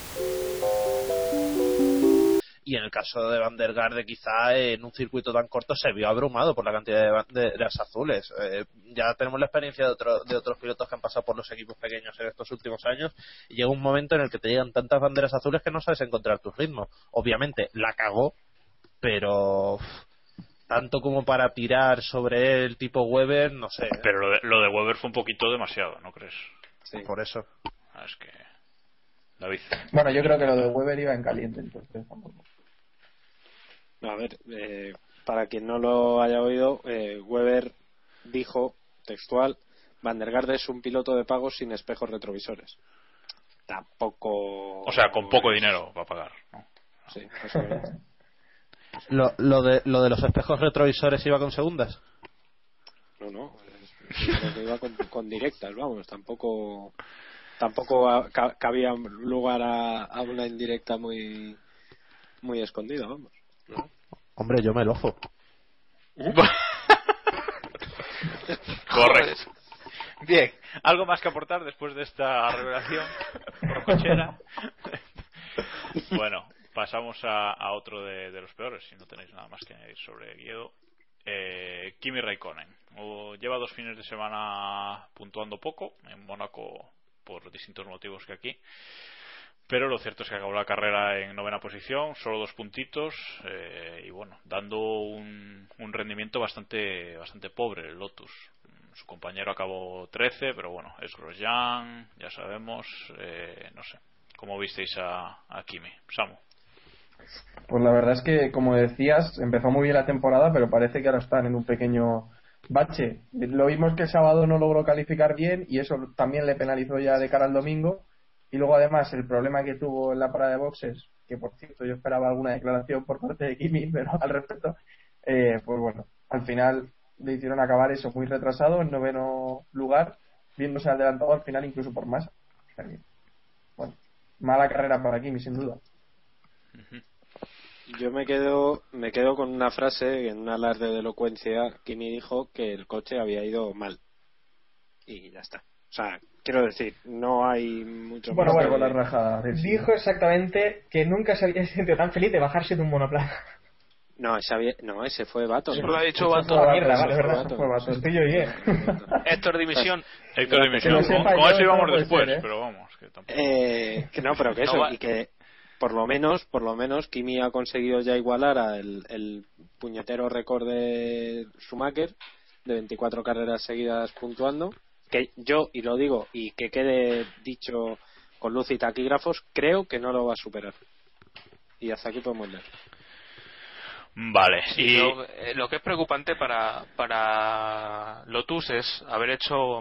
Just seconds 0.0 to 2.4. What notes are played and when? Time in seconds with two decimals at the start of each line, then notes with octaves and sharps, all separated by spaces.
0.16 F#4 A4 C5
0.40 G#4
0.62 C5 D#5 F#5 A5
0.86 G4
1.09 B4 E5
1.32 D4
1.55 F#4 B4
1.79 C#4
2.02 E4 G4